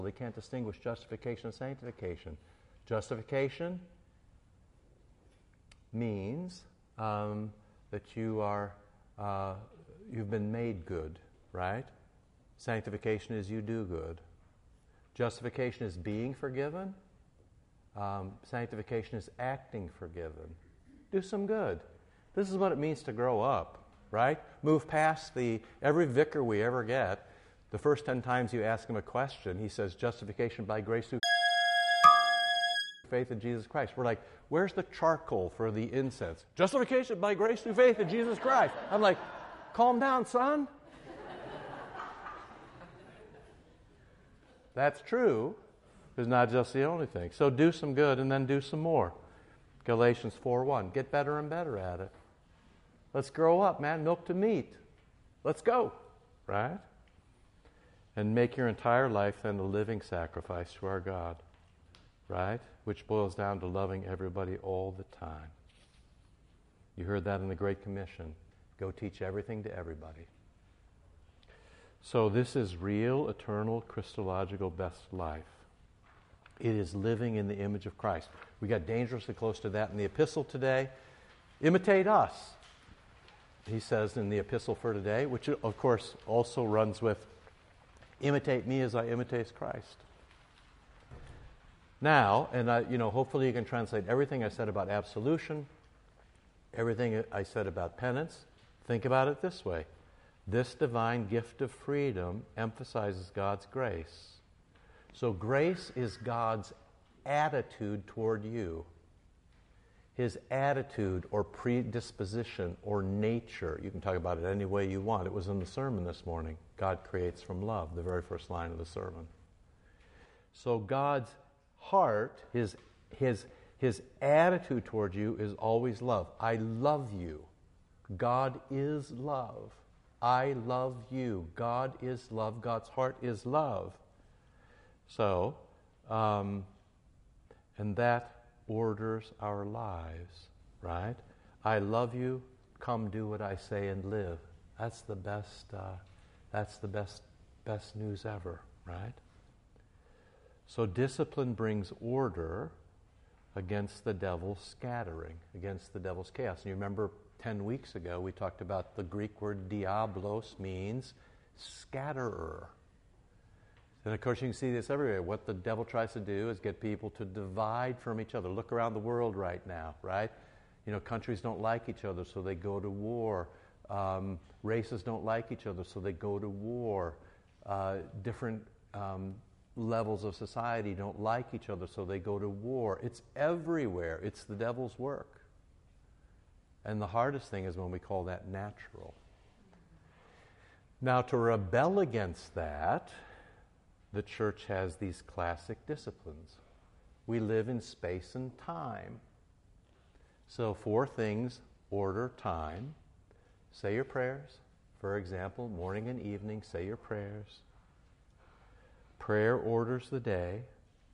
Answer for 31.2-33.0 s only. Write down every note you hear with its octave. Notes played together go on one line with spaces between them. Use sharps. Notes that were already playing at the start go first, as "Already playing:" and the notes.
F5 G#6
D6 D#6